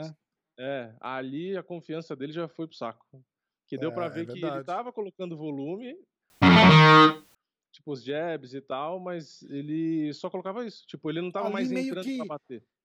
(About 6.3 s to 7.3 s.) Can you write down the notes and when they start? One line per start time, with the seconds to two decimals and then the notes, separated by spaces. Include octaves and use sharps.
6.43 F#2
6.50 F2
6.56 A3
6.63 F#2
6.69 D#3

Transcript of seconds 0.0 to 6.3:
vezes. É, ali a confiança dele já foi pro saco. Que deu É, pra é ver que ele tava colocando volume,